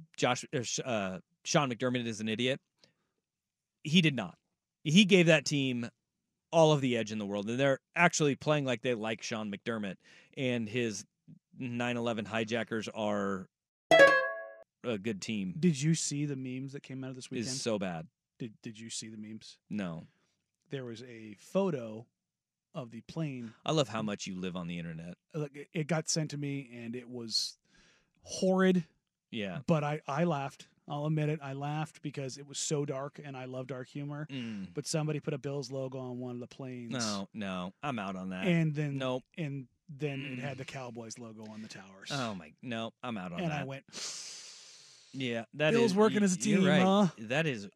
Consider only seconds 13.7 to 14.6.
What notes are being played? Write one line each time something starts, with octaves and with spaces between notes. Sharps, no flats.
E5
C#5
C5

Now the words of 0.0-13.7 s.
Josh uh, uh, Sean McDermott is an idiot. He did not. He gave that team all of the edge in the world, and they're actually playing like they like Sean McDermott, and his 9/11 hijackers are